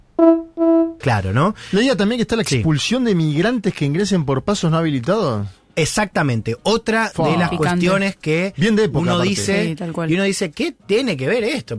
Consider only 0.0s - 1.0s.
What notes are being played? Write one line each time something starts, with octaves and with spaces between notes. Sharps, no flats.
E4
E4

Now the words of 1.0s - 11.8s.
Claro, ¿no? Leía también que está la expulsión de migrantes que ingresen por pasos no habilitados. Exactamente. Otra Fua. de las Picante. cuestiones que Bien de época, uno aparte. dice Sí, tal cual. y uno dice ¿qué tiene que ver esto?